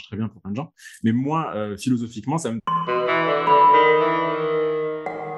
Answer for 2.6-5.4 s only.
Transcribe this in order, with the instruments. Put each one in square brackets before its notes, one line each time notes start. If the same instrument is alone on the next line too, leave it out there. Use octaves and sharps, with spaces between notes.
[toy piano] C6
[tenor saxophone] B2
E3
D3
[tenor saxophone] D3 [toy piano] B5
[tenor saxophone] D#3
E3
D#3
[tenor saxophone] D#3 [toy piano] F#5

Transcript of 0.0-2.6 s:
très bien pour plein de gens. Mais moi, euh, philosophiquement, ça me